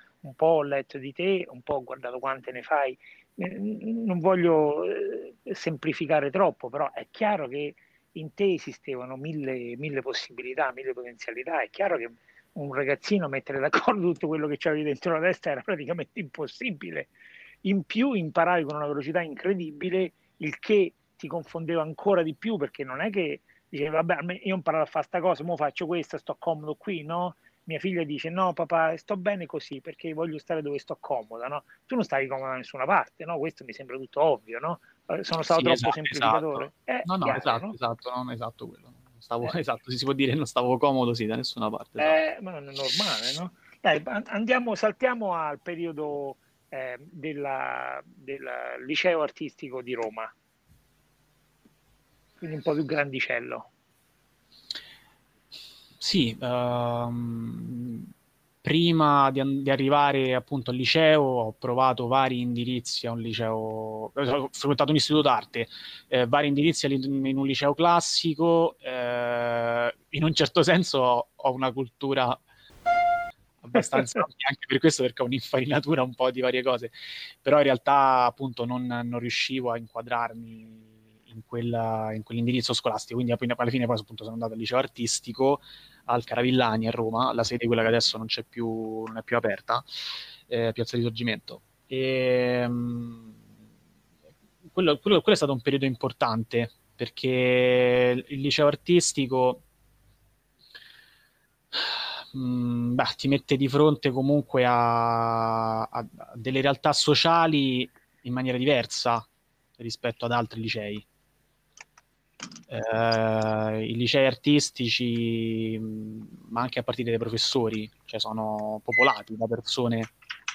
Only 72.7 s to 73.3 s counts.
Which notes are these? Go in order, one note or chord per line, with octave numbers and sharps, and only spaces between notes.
F5